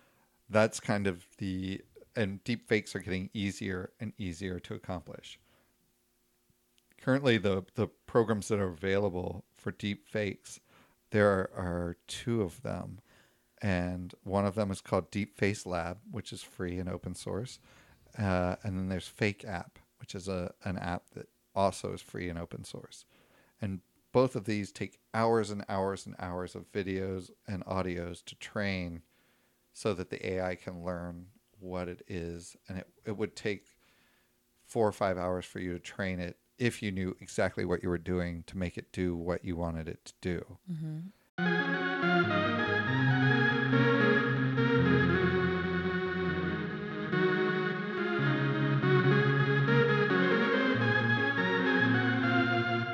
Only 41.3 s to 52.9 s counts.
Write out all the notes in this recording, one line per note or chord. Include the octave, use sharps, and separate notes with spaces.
F3 F#5
G#4 G#5
C#4
F#4 F#5
C#4
F3 F4 F5
G#2
D#4 D#5
A#3
G#4 G#5
G#2
C3 A#5
G#5
C3 F#5
G#4 G#5
A#3
C3
A#3 C#4 A#4
A#3
G#3 G#4
C3
C3
C3 A#3 A#4
F2
G#3 G#4
F2
F4
F#3 F#4
F2
F2
F#3
F#3
F2
D#3
G#3
G#3
D#3
D#3 F#3 F#4
G#3
G#3
G#3
F#4
G#3 F4
C#3 F4
D#4
G#3
D#4
C#3
C#3 F#3 F#4
C#3 F#4
G#3 G#4
C#3
G#3 G#4
C#3
G#3 A#3 A#4
G#3 G#4
F#3 C#4 F#4
C5
G#3 A#3 A#4
C#5
G#3 C4 C5
A#2
G#4 G#5
A#2
G#4 G#5
C#4
F#3 A#4 A#5
C4
G#4 G#5
A#2
F#4 F#5
C4
A#2 F4 F5
A#2
A#2